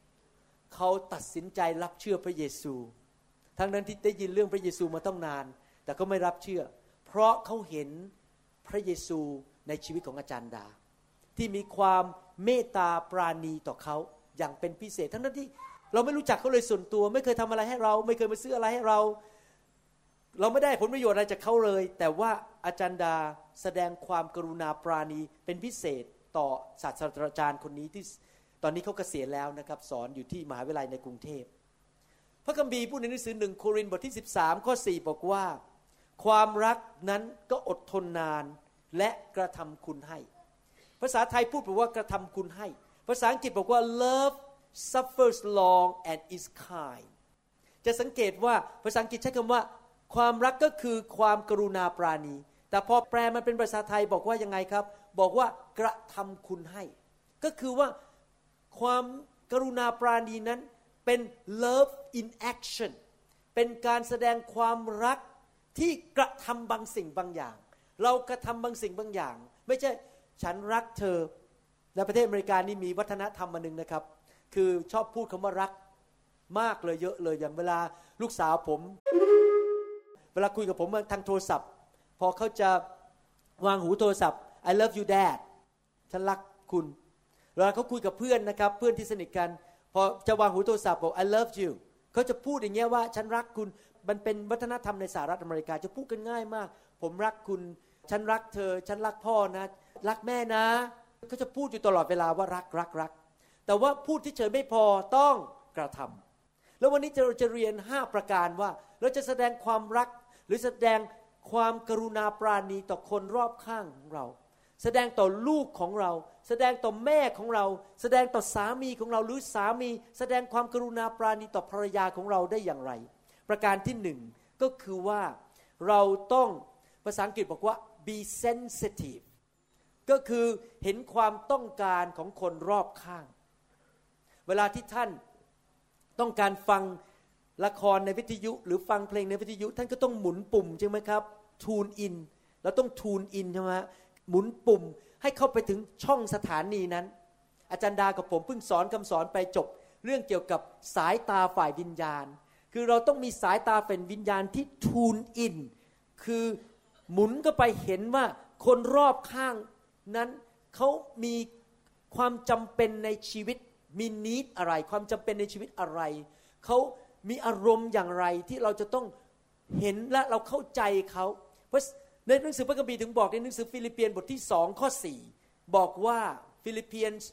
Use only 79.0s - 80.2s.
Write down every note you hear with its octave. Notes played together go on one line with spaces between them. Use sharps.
C#5
F4
G4
G#4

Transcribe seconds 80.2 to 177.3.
เวลาคุยกับผมทางโทรศัพท์พอเขาจะ วางหูโทรศัพท์ I love you dad ฉันรักคุณเวลาเขาคุยกับเพื่อนนะครับ เพื่อนที่สนิทกัน พอจะวางหูโทรศัพท์บอก I love you เขาจะพูดอย่างเงี้ยว่าฉันรักคุณมันเป็นวัฒนธรรมในสหรัฐอเมริกาจะพูดกันง่ายมากผมรักคุณฉันรักเธอ ฉันรักพ่อนะรักแม่นะเขาจะพูดอยู่ตลอดเวลาว่ารักรักรักแต่ว่าพูดที่เฉยไม่พอต้อง กระทำแล้ววันนี้เราจะเรียน 5 ประการว่า เราจะแสดงความรัก หรือแสดงความกรุณาปราณีต่อคนรอบข้างของเราแสดงต่อลูกของเราแสดงต่อแม่ของเราแสดงต่อสามีของเราหรือสามี แสดงความกรุณาปราณีต่อภรรยาของเราได้อย่างไรประการที่หนึ่งก็คือว่าเราต้อง ภาษาอังกฤษบอกว่า be sensitive ก็คือเห็นความต้องการของคนรอบข้างเวลาที่ท่านต้องการฟังละครในวิทยุ หรือฟังเพลงในวิทยุ ท่านก็ต้องหมุนปุ่มใช่ไหมครับทูนอินเราต้องทูนอินใช่ไหมหมุนปุ่มให้เข้าไปถึงช่องสถานีนั้นอาจารย์ดากับผมเพิ่งสอนคำสอนไปจบเรื่องเกี่ยวกับสายตาฝ่ายวิญญาณคือเราต้องมีสายตาเป็นวิญญาณที่ทูนอินคือหมุนก็ไปเห็นว่าคนรอบข้างนั้นเขามีความจำเป็นในชีวิต มี need อะไร ความจำเป็นในชีวิตอะไร เขามีอารมณ์อย่างไรที่เราจะต้องเห็นและเราเข้าใจเขาเพราะในหนังสือพระคัมภีร์ถึงบอกในหนังสือฟิลิปเปียนบทที่สองข้อสี่บอกว่าฟิลิปเปียน